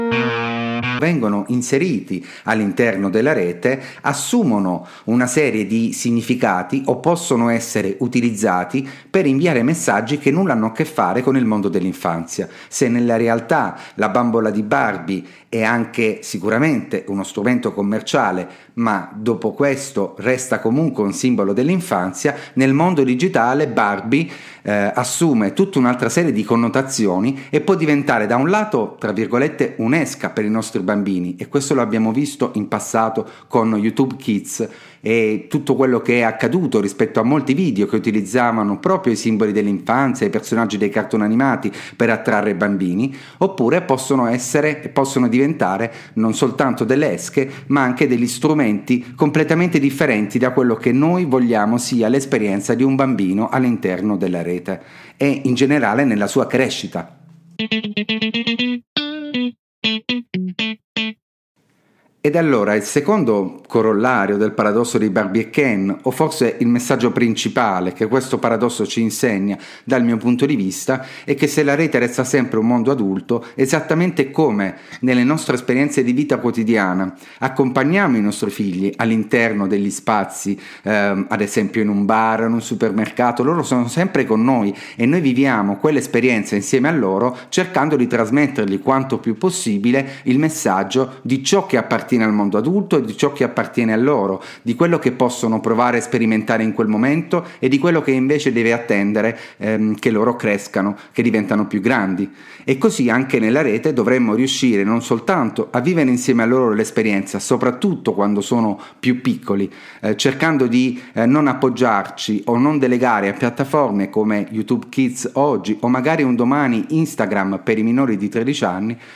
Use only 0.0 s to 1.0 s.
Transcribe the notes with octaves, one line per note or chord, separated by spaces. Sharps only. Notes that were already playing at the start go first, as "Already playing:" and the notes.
Already playing: A#3
B2
A#2
B2